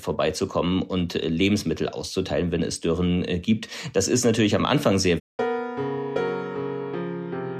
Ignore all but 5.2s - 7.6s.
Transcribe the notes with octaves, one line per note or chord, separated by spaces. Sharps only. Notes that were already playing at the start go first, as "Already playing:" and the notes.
B3 A#4
C#3
F#3 A#4
C#3
F3
C3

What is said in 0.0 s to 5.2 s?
vorbeizukommen und Lebensmittel auszuteilen mitzuteilen, wenn es Dürren äh, gibt. Das ist natürlich am Anfang sehr